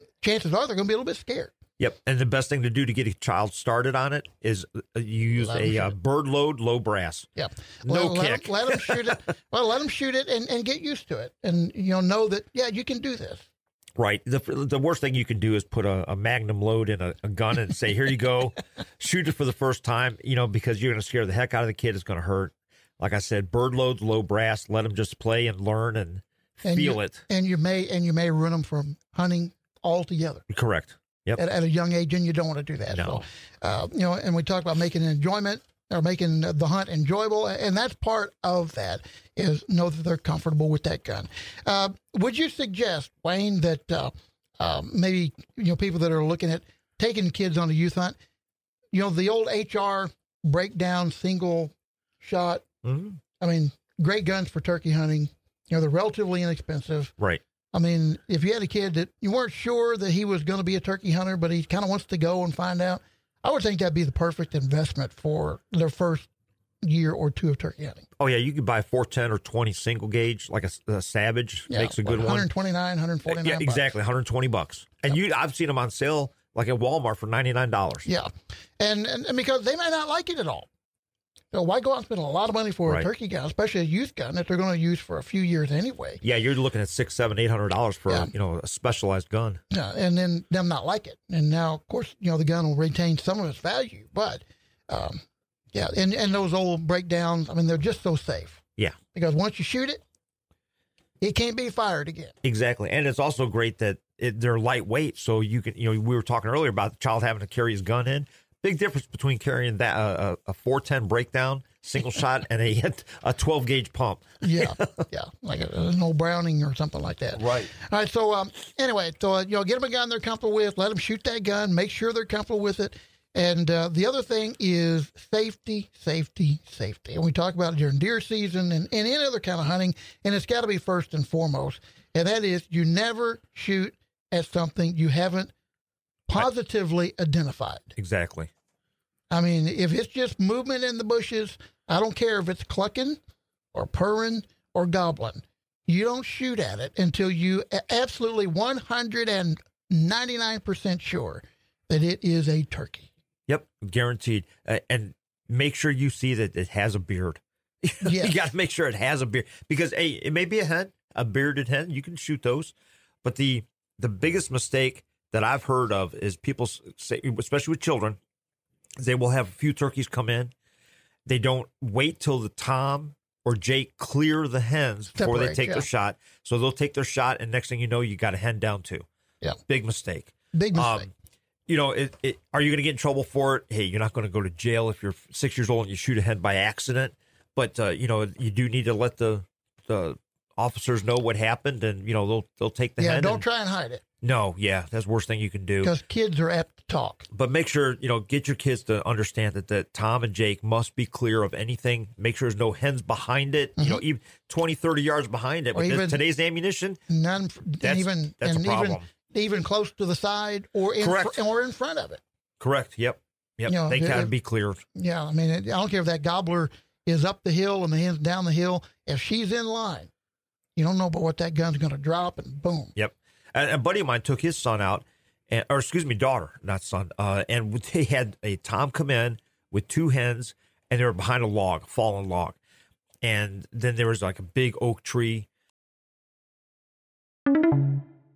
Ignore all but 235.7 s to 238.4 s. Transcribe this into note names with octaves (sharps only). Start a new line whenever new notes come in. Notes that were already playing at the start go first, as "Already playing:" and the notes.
C#4
D#4
E4
C#3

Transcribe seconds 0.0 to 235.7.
chances are they're going to be a little bit scared. Yep. And the best thing to do to get a child started on it is uh, you use Let a uh, bird load low brass. Yep. No let kick. Them, let them shoot it. Well, let them shoot it and, and get used to it, and you know know that yeah, you can do this. Right. The, the worst thing you can do is put a, a magnum load in a, a gun and say, here you go, shoot it for the first time, you know, because you're going to scare the heck out of the kid. It's going to hurt. Like I said, bird loads, low brass, let them just play and learn and, And feel you, it. and you may and you may ruin them from hunting altogether. Correct. Yep. at, at a young age, and you don't want to do that. No. So, uh, you know, and we talk about making enjoyment or making the hunt enjoyable, and that's part of that is know that they're comfortable with that gun. Uh, would you suggest, Wayne, that uh, uh, maybe you know people that are looking at taking kids on a youth hunt, you know, the old HR breakdown single shot. Mhm. I mean, great guns for turkey hunting. You know, they're relatively inexpensive. Right. I mean, if you had a kid that you weren't sure that he was going to be a turkey hunter, but he kind of wants to go and find out, I would think that'd be the perfect investment for their first year or two of turkey hunting. Oh, yeah. You could buy a 410 or 20 single gauge, like a, a Savage makes a good one. 129, 149 Yeah, exactly. 120 bucks. And you, I've seen them on sale like at Walmart for ninety nine dollars. Yeah, and, and and because they may not like it at all. So why go out and spend a lot of money for Right. a turkey gun, especially a youth gun that they're going to use for a few years anyway? Yeah, you're looking at six, seven, eight hundred dollars for Yeah. you know a specialized gun. Yeah, and then them not like it, and now of course you know the gun will retain some of its value, but um, yeah, and and those old breakdowns, I mean they're just so safe Yeah, because once you shoot it, it can't be fired again. exactly. And it's also great that it, they're lightweight, so you can you know we were talking earlier about the child having to carry his gun in. Big difference between carrying that uh, a four ten breakdown single shot and a a twelve gauge pump. Yeah, yeah, like a, an old Browning or something like that. Right. All right. So um, anyway, so uh, you know, get them a gun they're comfortable with. Let them shoot that gun. Make sure they're comfortable with it. And uh, the other thing is safety, safety, safety. And we talk about it during deer season and, and any other kind of hunting. And it's got to be first and foremost. And that is you never shoot at something you haven't positively identified. Exactly. I mean, if it's just movement in the bushes, I don't care if it's clucking or purring or gobbling. You don't shoot at it until you absolutely 199% sure that it is a turkey. Yep, guaranteed. Uh, and make sure you see that it has a beard. Yes. you got to make sure it has a beard because hey, it may be a hen, a bearded hen. You can shoot those, but the the biggest mistake that I've heard of is people say, especially with children, they will have a few turkeys come in. They don't wait till the Tom or Jake clear the hens before they take yeah. their shot. So they'll take their shot, and next thing you know, you got a hen down too. Yeah. Big mistake. Big mistake. Um, you know, it, it, are you going to get in trouble for it? Hey, you're not going to go to jail if you're six years old and you shoot a hen by accident. But uh, you know, you do need to let the the officers know what happened, and you know they'll they'll take the hen yeah, hen. don't and- try and hide it No, yeah, that's the worst thing you can do. because kids are apt to talk. But make sure you know get your kids to understand that that Tom and Jake must be clear of anything. Make sure there's no hens behind it. You know, even 20, 30 yards behind it. Mm-hmm. Or With this- today's ammunition, None, That's- even that's a and even problem. even close to the side or in Correct. fr- or in front of it. correct? Yep, yep. You know, they the- gotta be clear. Yeah, I mean, I don't care if that gobbler is up the hill and the hen's down the hill. If she's in line, you don't know but what that gun's going to drop, and boom. Yep. And a buddy of mine took his son out, and, or excuse me, daughter, not son. Uh, and they had a Tom come in with two hens, and they were behind a log, fallen log, and then there was like a big oak tree,